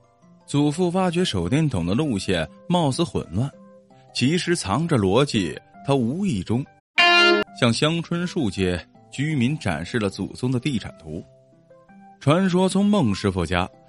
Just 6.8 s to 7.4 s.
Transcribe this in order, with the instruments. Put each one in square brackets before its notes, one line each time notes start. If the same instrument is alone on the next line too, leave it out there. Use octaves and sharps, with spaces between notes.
[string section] G#3 D#4 G#4 [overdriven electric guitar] F4